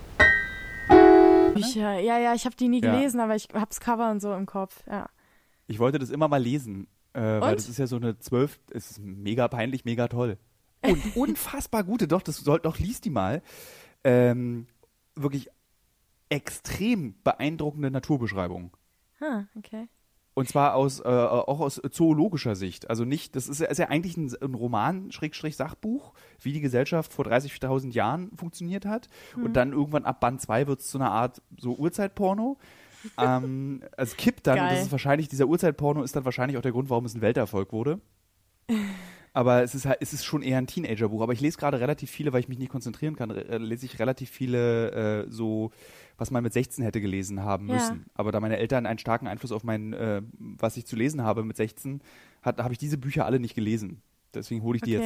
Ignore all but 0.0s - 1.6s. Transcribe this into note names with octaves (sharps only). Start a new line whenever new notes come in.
G6 A#6 B6
E4 F#4 G#4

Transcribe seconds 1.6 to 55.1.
Eila-Bücher. Ja, ja, ich habe die nie Ja. gelesen, aber ich hab's Cover und so im Kopf, ja. Ich wollte das immer mal lesen, äh, weil das ist ja so eine zwölf, es ist mega peinlich, mega toll. Und unfassbar gute, doch, das soll, doch, liest die mal. Ähm, wirklich extrem beeindruckende Naturbeschreibung. Ah, okay. Und zwar aus, äh, auch aus zoologischer Sicht. Also nicht, das ist ja, ist ja eigentlich ein, ein Roman, Schrägstrich Sachbuch, wie die Gesellschaft vor 30.000 Jahren funktioniert hat. Mhm. Und dann irgendwann ab Band 2 wird es zu einer Art so Urzeitporno. Ähm, es kippt dann, und das ist wahrscheinlich, dieser Urzeitporno ist dann wahrscheinlich auch der Grund, warum es ein Welterfolg wurde. Aber es ist halt, es ist schon eher ein Teenagerbuch. Aber ich lese gerade relativ viele, weil ich mich nicht konzentrieren kann, äh, lese ich relativ viele äh, so, was man mit 16 hätte gelesen haben Ja. müssen. Aber da meine Eltern einen starken Einfluss auf mein, äh, was ich zu lesen habe mit 16, hat, habe ich diese Bücher alle nicht gelesen. Deswegen hole ich die Okay.